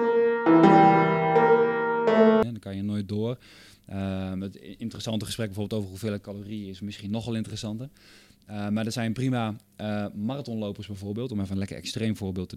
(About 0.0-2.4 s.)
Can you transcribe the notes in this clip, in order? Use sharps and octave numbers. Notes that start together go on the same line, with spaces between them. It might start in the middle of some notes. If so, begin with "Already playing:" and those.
Already playing: A#3
E3
G3
A#3
A3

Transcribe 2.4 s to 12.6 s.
Hè? Dan kan je nooit door. Ehm, het interessante gesprek bijvoorbeeld over hoeveelheid calorieën is misschien nog wel interessanter. Eh, maar er zijn prima eh, marathonlopers bijvoorbeeld, om even een lekker extreem voorbeeld te